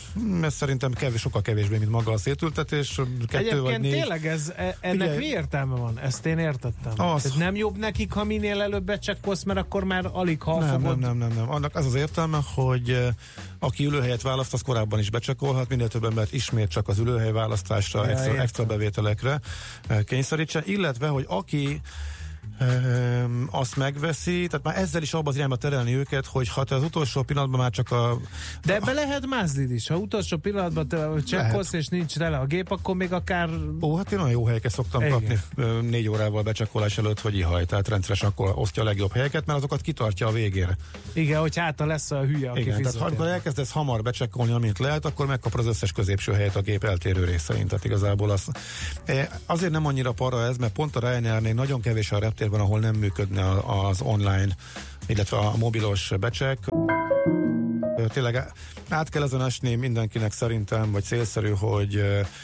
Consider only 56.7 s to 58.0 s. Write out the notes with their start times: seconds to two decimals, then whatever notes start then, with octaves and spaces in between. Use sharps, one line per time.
56.72 A1 E4
56.88 E5 B5 G6 C7
57.10 C#5
57.26 F3 D#4
57.44 A#2 E3
57.83 D#5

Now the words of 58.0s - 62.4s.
Tényleg át kell ezen esni mindenkinek szerintem, vagy célszerű, hogy eh,